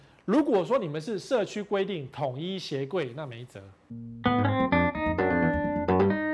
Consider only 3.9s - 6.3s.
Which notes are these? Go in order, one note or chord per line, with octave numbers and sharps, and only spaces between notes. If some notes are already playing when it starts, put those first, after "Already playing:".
Already playing: A#2
A2 B3
G#2
C#4
C4
F#2
F2 D4
E2 D#4
F2
F#2 D4
F2
E2
E2
F2
F2
F#2
G2
D#4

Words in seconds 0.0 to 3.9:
如果说你们是社区规定统一鞋柜，那没辙。